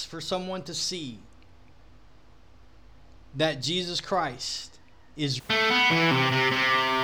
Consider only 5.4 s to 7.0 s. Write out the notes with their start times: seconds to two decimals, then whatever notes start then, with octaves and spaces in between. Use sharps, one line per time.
5.50 A3
5.70 B3
5.91 E3
6.11 C3
6.32 C3
6.51 C3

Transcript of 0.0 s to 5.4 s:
for someone to see that Jesus Christ is